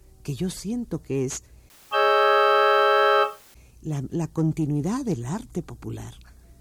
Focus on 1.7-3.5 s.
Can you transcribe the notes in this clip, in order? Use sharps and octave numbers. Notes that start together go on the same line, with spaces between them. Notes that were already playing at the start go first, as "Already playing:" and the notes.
G#4 C#5 D#5 E6 G6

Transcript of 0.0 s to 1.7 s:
que yo siento que es